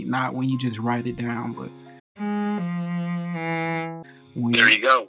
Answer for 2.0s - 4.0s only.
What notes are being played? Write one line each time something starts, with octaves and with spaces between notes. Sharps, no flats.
G#3
F3
E3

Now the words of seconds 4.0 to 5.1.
when there you go.